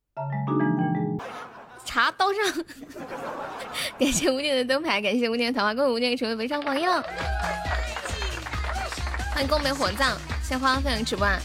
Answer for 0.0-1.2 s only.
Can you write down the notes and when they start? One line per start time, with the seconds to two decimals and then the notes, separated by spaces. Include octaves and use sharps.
0.17 C#3 E5 A5 A#5
0.30 F#3 G#3
0.47 A#3 D4 D#4 F#4 G#4
0.60 E3 F3 G#3 A#3
0.77 A#2 E3 G5
0.95 G#3 G#4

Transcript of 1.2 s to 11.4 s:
茶倒上，感谢无念的灯牌，感谢无念的桃花，恭喜无念成为围上榜一了。欢迎宫本火葬，谢花花分享直播，